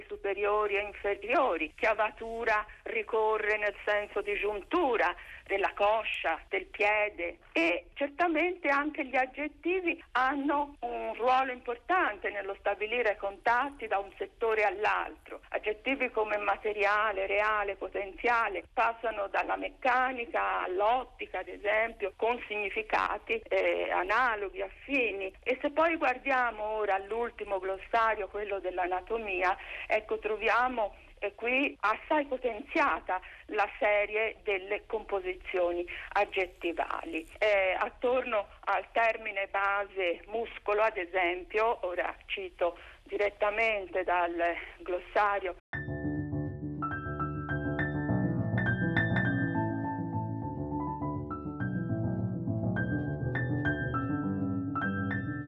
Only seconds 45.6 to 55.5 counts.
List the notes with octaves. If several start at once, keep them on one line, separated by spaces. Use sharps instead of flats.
D2 A6
D2
D3
D3
D2
D2
D3
D3
E6
D2 G6
D2
D3 E6
D3
D2 G6
D2
D3 A6
D3
B1
E3
A2
B1
A6
B1 G6
E3
A2 A6
B1
A6
A1 G6
E3
A2 A5
A1
A1 A5
E3
A2 A5
A1
D2 A5
D2
D3 A5
B5
D3 A5
D2 B5
D2
D3 E6
D3
B1 G6
E3
A2
B1
B1
E3
A2
B1
E1 G6
D3
D2
E1
E1 A6
D3
D2 G6
E1
A1 E6
D3
G2
A1
A1
D3
E6
G2 G6
A1
E1 A6
D3